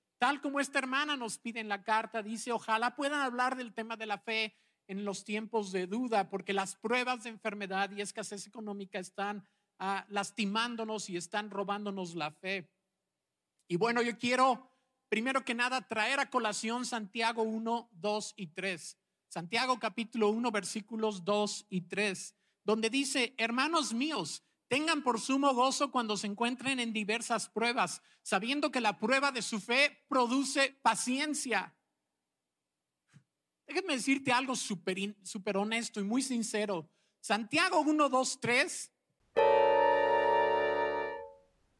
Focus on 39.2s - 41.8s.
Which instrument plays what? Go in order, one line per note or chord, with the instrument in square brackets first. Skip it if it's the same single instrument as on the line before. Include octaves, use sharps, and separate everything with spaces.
[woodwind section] D2 D5 A#5 [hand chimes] A#4 C#5 A5